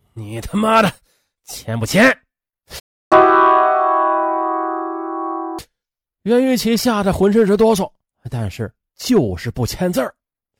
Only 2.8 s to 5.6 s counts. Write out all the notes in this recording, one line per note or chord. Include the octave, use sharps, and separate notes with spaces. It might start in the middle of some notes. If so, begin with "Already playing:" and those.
E4 F#4 G4 D#5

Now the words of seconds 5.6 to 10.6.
袁玉琪吓得浑身直哆嗦，但是就是不签字。